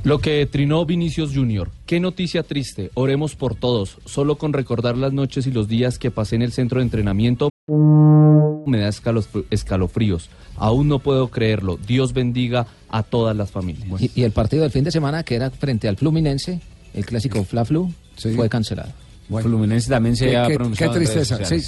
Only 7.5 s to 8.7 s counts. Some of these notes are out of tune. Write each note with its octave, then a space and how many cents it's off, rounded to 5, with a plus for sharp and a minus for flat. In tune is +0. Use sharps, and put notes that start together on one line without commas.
D#3 -40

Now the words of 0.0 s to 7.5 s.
Lo que trinó Vinicius Junior. Qué noticia triste. Oremos por todos. Solo con recordar las noches y los días que pasé en el centro de entrenamiento